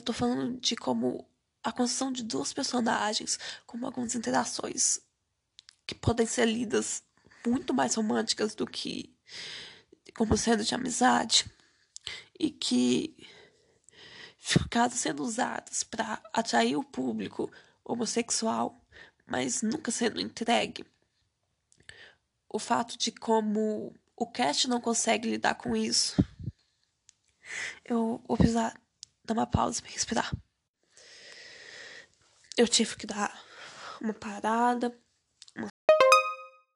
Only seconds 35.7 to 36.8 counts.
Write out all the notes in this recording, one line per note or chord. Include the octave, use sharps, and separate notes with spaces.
D#5
C5
D#6